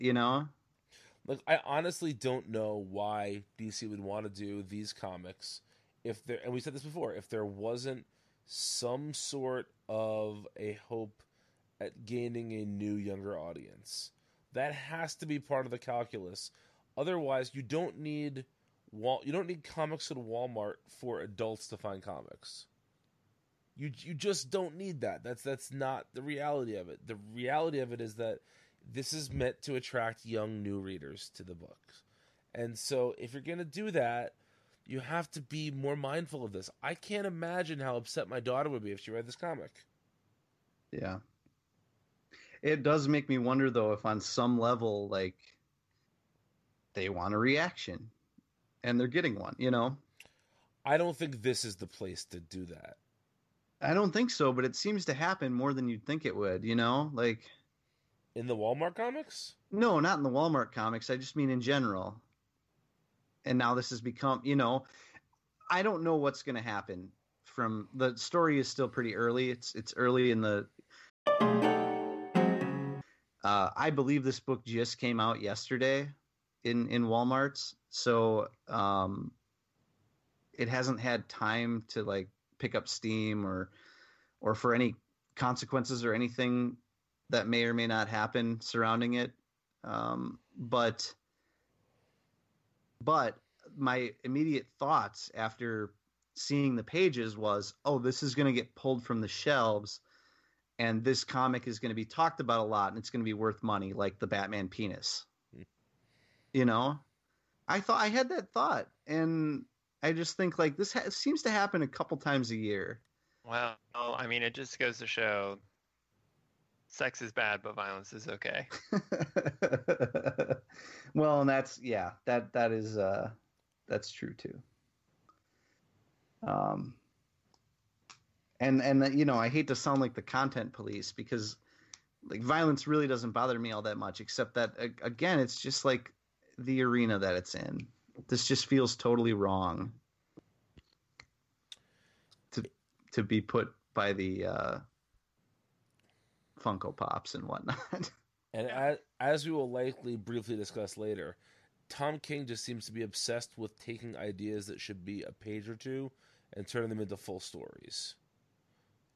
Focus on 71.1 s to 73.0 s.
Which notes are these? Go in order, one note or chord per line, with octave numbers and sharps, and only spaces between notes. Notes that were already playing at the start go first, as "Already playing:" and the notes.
D5
B1 G3 A3 G#4 F5 C6
D#4 G4 A4 C#5 F#5
F#3 G#3 C4 F#4
C#3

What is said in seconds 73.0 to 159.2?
uh, I believe this book just came out yesterday in in Walmart's, so um, it hasn't had time to like pick up steam or or for any consequences or anything that may or may not happen surrounding it. Um, but but my immediate thoughts after seeing the pages was, oh, this is going to get pulled from the shelves and this comic is going to be talked about a lot and it's going to be worth money like the batman penis. You know? I thought i had that thought and i just think like this ha- seems to happen a couple times a year Well, I mean, it just goes to show sex is bad, but violence is okay. well and that's yeah that that is uh that's true too. Um and and you know i hate to sound like the content police because like violence really doesn't bother me all that much except that again it's just like the arena that it's in. This just feels totally wrong to be put by the uh funko pops and whatnot And as, as we will likely briefly discuss later, Tom King just seems to be obsessed with taking ideas that should be a page or two and turning them into full stories.